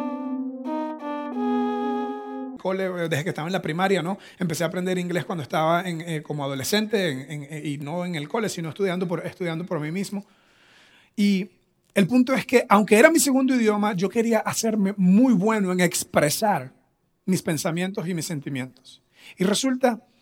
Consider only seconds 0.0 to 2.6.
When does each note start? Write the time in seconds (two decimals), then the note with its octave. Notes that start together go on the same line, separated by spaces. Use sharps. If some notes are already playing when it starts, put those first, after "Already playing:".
Already playing: B3 C4 D4
0.66 D#4
1.02 D4
1.36 B3 G#4
1.82 C#4
2.05 C4
2.40 B3